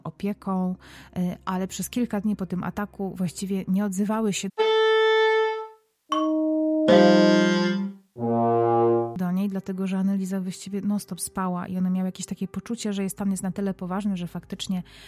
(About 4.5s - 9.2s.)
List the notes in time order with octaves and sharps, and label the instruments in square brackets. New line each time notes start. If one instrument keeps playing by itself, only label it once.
[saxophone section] A4
[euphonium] D#4 [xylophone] C#6
[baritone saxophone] F3 [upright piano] G3 [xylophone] C5 F5
[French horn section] A#2